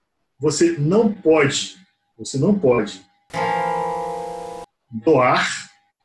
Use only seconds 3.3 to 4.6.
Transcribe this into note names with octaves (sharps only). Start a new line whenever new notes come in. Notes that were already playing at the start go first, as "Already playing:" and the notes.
E3 F3 A#3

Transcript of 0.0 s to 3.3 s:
você não pode, você não pode